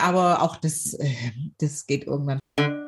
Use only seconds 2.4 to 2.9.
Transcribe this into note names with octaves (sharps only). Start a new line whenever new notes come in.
D3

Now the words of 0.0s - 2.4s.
aber auch das, äh, das geht irgendwann